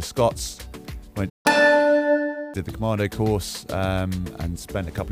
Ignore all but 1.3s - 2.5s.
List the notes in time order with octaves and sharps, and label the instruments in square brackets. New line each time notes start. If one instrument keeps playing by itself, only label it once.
[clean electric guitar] D4 [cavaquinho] A5